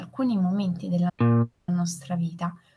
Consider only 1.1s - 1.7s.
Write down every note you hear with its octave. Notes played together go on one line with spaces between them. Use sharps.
A#2